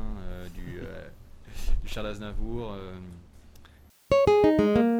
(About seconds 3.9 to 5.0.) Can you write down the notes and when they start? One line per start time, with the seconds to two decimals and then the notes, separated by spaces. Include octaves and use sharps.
4.12 C#5
4.27 G#4
4.44 D#4
4.59 G#3
4.76 A#3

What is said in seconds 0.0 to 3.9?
euh, du, euh, du Charles Aznavour, euh,